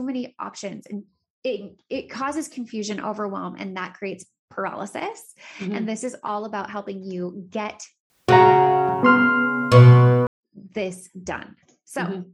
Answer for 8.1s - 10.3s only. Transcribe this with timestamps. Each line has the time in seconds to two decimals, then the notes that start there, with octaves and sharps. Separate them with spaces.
8.28 C#3 F#4 F#5 A#5
9.03 B3 C6 F6
9.72 B2